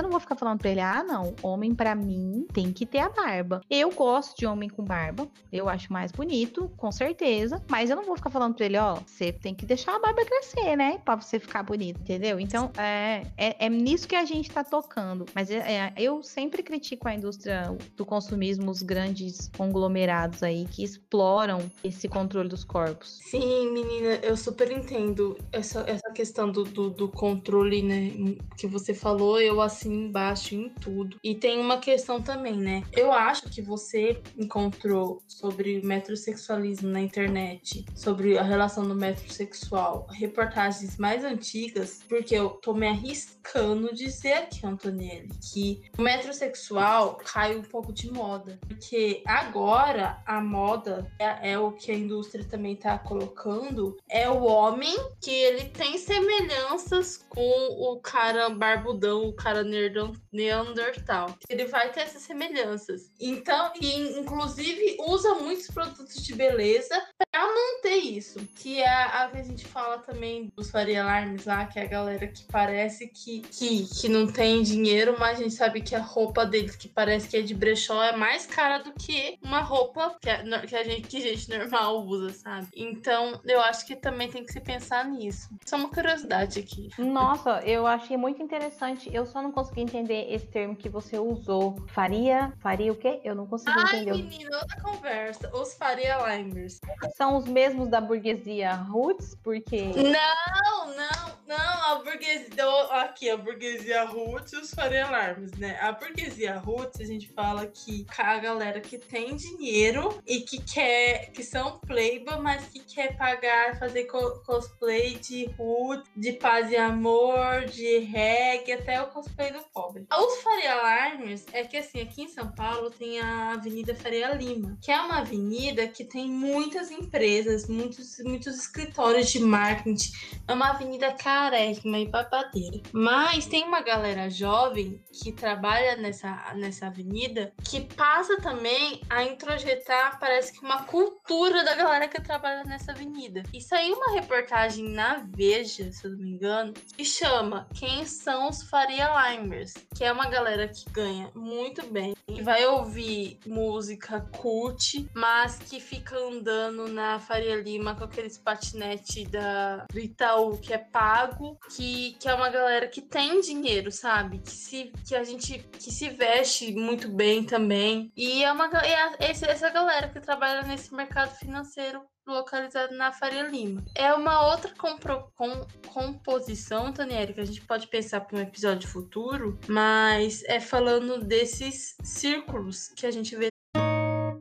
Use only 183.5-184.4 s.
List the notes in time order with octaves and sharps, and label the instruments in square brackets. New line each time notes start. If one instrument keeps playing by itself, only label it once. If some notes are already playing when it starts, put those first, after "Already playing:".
[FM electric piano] A2 [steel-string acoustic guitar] D#4 C#5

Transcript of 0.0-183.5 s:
eu não vou ficar falando pra ele, ah, não, homem para mim tem que ter a barba. Eu gosto de homem com barba, eu acho mais bonito, com certeza, mas eu não vou ficar falando pra ele, ó, você tem que deixar a barba crescer, né, pra você ficar bonito, entendeu? Então, é, é, é nisso que a gente tá tocando. Mas é, é, eu sempre critico a indústria do consumismo, os grandes conglomerados aí que exploram esse controle dos corpos. Sim, menina, eu super entendo essa, essa questão do, do, do controle, né, que você falou, eu assim embaixo em tudo. E tem uma questão também, né? Eu acho que você encontrou sobre metrosexualismo na internet, sobre a relação do metrosexual, reportagens mais antigas, porque eu tô me arriscando dizer aqui, Antonielli, que o metrosexual caiu um pouco de moda. Porque agora a moda é, é o que a indústria também tá colocando, é o homem que ele tem semelhanças com o cara barbudão, o cara neandertal. Ele vai ter essas semelhanças. Então, e inclusive usa muitos produtos de beleza para manter isso. Que é a que a gente fala também dos Faria Alarmes lá, que é a galera que parece que, que, que não tem dinheiro, mas a gente sabe que a roupa deles, que parece que é de brechó, é mais cara do que uma roupa que a, que a gente, que gente normal usa, sabe? Então, eu acho que também tem que se pensar nisso. Só uma curiosidade aqui. Nossa, eu achei muito interessante. Eu só não consegui entender esse termo que você usou. Faria? Faria o quê? Eu não consegui Ai, entender. Ai, menina, outra conversa. Os Faria Limers. São os mesmos da burguesia roots? Porque... Não, não, não. A burguesia... Aqui, a burguesia roots e os Faria Alarmes, né? A burguesia roots, a gente fala que a galera que tem dinheiro e que quer... Que são playboy, mas que quer pagar, fazer co cosplay de root, de paz e amor, de reggae, até o cosplay do pobre. Os Faria Alarmes é que, assim, aqui em São Paulo tem a Avenida Faria Lima, que é uma avenida que tem muitas empresas, muitos, muitos escritórios de marketing. É uma avenida carésima e babadeira. Mas tem uma galera jovem que trabalha nessa, nessa avenida que passa também a introjetar, parece que uma cultura da galera que trabalha nessa avenida. E saiu uma reportagem na Veja, se eu não me engano, que chama Quem são os Faria Limers? Que é uma galera que ganha muito bem, e vai ouvir música cult, mas que fica andando na Faria Lima com aqueles patinete da, do Itaú que é pago, que, que é uma galera que tem dinheiro, sabe? Que, se, que a gente que se veste muito bem também. E é uma é essa galera que trabalha nesse mercado financeiro localizado na Faria Lima. É uma outra compro, com, composição, Tanieri, que a gente pode pensar para um episódio futuro, mas é falando desses círculos que a gente vê